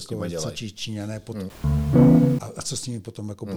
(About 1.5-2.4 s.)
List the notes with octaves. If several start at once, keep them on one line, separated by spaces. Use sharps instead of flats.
D2
C#3 E3 B3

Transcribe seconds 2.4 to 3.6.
a, co s nimi potom jako hmm.